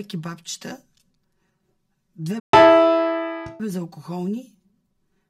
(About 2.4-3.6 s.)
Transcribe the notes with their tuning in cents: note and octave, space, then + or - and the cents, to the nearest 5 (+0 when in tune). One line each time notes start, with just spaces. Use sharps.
E4 +0 G#4 -25 A5 +0